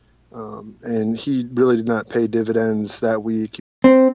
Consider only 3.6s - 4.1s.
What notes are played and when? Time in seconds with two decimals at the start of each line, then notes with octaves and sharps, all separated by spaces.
3.84 C4